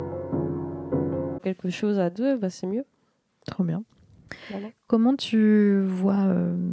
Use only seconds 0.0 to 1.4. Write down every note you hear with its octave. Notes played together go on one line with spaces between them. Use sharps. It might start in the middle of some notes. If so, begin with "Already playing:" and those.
Already playing: G#1 F#2 C#3 F3 B4
C5
G#1 F#2 C#3 F3
G#1 F#2 C#3 F3 B4
C5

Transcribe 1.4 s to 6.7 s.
quelque chose à deux, bah, c'est mieux. Trop bien. Voilà. Comment tu vois euh,